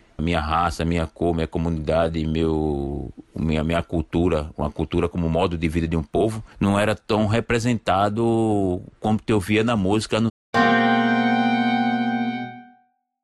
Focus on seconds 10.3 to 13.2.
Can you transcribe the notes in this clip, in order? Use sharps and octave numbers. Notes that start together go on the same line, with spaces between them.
B2 G#3 A#3 C4 F#5 G5